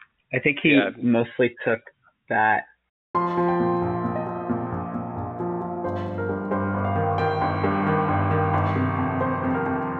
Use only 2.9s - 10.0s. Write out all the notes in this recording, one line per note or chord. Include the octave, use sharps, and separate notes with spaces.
F3 C6
F3
G5
A#2
A#1
A#2
D#5
F3
A#2
A#1
A#2
A#1
F3
F3
G1 C5
G1
A#4
G2
G2 C5
G1
F5
D#3
D#3 G5
G1
G2
D#3
G1
D#3
G1
C3
F2
F2 C5
F2
A#4
F2